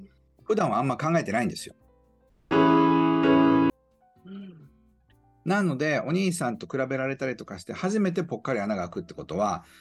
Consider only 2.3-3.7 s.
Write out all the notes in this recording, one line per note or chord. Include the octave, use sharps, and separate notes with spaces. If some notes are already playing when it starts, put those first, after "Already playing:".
E3 C#4 G#4 B4
E3 C#4 G#4 B4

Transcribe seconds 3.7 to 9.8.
うん、なので、お兄さんと比べられたりとかして、初めてぽっかり穴が開くってことは、